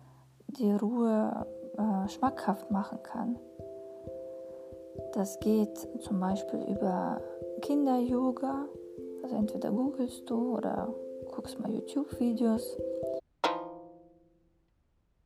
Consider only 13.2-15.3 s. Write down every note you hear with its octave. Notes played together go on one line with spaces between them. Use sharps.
E3 F3 D#4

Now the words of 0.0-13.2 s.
die Ruhe äh, schmackhaft machen kann. Das geht zum Beispiel über Kinder-Yoga, also entweder googelst du oder guckst mal YouTube-Videos